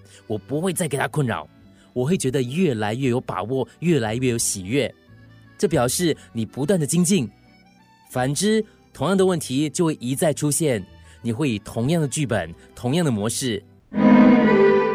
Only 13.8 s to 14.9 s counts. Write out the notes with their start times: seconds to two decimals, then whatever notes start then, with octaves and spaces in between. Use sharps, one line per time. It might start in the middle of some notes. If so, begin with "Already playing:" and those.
13.96 D#3 G#3 A3 B3 C4 D#4
14.42 G4 A4 B4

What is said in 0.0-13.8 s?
我不会再给他困扰，我会觉得越来越有把握，越来越有喜悦。这表示你不断的精进。反之，同样的问题就会一再出现，你会以同样的剧本、同样的模式。